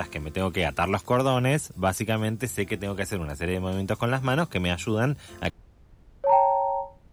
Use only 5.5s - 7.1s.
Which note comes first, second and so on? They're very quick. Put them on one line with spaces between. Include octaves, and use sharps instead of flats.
C#5 A5 A#5 G5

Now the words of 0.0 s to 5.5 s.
es que me tengo que atar los cordones, básicamente sé que tengo que hacer una serie de movimientos con las manos que me ayudan a